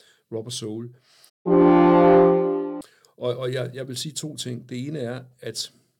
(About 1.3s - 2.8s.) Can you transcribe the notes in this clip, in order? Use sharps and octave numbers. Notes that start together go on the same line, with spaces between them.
F3 D4 G4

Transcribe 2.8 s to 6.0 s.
Og, og jeg, jeg vil sige to ting. Det ene er, at